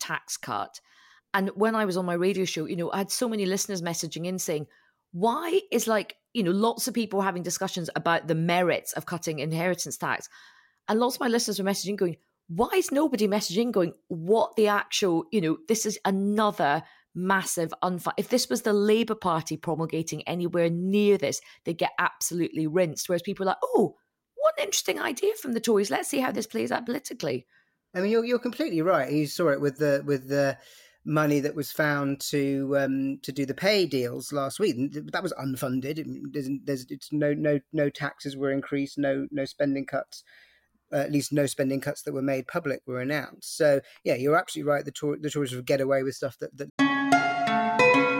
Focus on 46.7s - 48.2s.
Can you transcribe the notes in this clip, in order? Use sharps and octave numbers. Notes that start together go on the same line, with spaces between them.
C#4
F5
A3
B4
C#4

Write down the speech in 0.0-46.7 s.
tax cut. And when I was on my radio show, you know, I had so many listeners messaging in saying, why is like, you know, lots of people having discussions about the merits of cutting inheritance tax. And lots of my listeners were messaging going, why is nobody messaging going, what the actual, you know, this is another massive unfunded. If this was the Labour Party promulgating anywhere near this, they'd get absolutely rinsed. Whereas people are like, oh, what an interesting idea from the Tories. Let's see how this plays out politically. I mean, you're you're completely right. You saw it with the with the money that was found to um, to do the pay deals last week. That was unfunded. There's, there's it's no no no taxes were increased, no no spending cuts. Uh, at least no spending cuts that were made public were announced. So yeah, you're absolutely right. The, Tory, the Tories will get away with stuff that, that